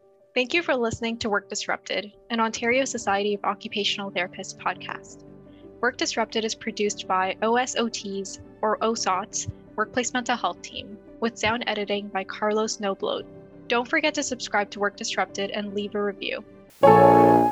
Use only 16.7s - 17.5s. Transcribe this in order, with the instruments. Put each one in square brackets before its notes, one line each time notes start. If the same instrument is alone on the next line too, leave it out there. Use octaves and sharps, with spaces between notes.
[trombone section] A#1 [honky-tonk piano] A4 C#5 [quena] G#5